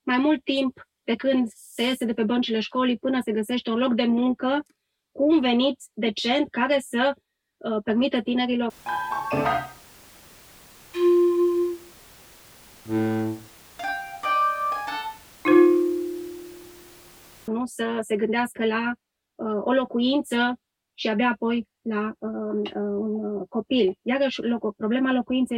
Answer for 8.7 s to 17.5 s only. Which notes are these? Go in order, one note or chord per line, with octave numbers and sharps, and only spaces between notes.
G#5 A5 B5 G6
A5 C#6
D2 C3 A4 D5 D#7 E7
F5 F#5 A#5 D#6 G6 B6
F4
A2
F5 G5
D5 D#5 G5
G#5
A4 F#5
D#4 F4 C5